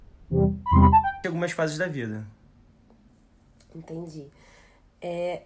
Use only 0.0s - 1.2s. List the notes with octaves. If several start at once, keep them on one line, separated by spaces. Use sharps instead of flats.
E2 C3 G3
B5
E2 C3 G3 C6
B5
A5
G5